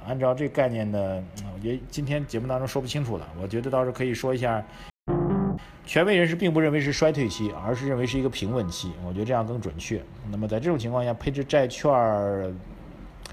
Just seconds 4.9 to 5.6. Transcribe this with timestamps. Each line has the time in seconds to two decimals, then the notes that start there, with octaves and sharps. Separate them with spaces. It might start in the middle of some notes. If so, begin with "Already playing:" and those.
5.08 F1 F2 D3 F3
5.30 G3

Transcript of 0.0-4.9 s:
按照这概念呢，我觉得今天节目当中说不清楚了。我觉得倒是可以说一下。”